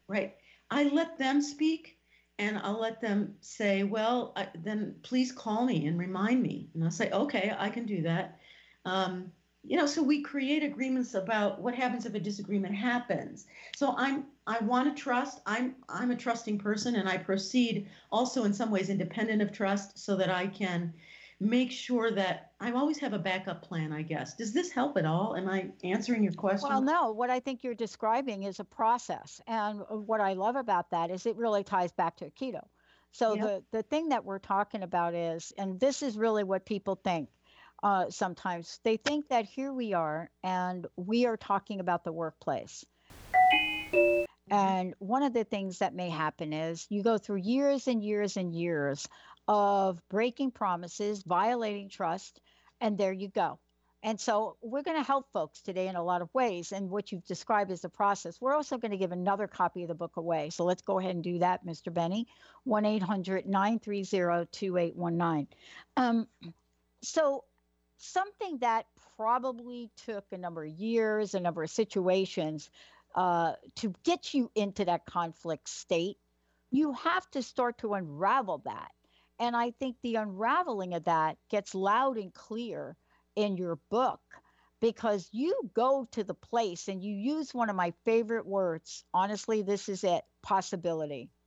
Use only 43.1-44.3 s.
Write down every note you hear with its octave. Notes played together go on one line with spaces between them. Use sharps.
F#5 B6
D#4 G#5 C7 C#7 D#7 F#7
F4 D5 E7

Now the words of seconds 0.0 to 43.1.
Right? I let them speak, and I'll let them say, well, I, then please call me and remind me. And I'll say, okay, I can do that. Um, you know so we create agreements about what happens if a disagreement happens. So i'm i want to trust i'm i'm a trusting person and i proceed also in some ways independent of trust so that i can make sure that i always have a backup plan i guess. Does this help at all? Am i answering your question? Well no. What i think you're describing is a process. And what i love about that is it really ties back to Aikido so yep. the the thing that we're talking about is and this is really what people think uh, sometimes they think that here we are and we are talking about the workplace.